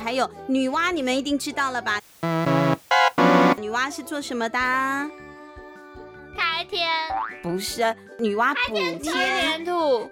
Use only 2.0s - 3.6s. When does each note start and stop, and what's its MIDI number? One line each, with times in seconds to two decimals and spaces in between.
2.23 2.45 52
2.46 2.73 49
2.46 2.73 52
2.91 3.08 72
2.91 3.08 77
2.91 3.08 78
2.91 3.08 80
2.91 3.08 83
3.18 3.52 53
3.18 3.52 54
3.18 3.52 59
3.18 3.52 61
3.18 3.52 62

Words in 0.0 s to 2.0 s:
还有女娲，你们一定知道了吧？